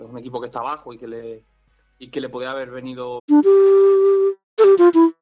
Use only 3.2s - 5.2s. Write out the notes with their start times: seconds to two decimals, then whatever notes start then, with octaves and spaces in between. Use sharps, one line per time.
3.29 D4
3.44 G4
4.59 A4
4.64 G4
4.78 F4
4.94 E4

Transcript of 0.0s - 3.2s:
es un equipo que está abajo y que le, y que le podría haber venido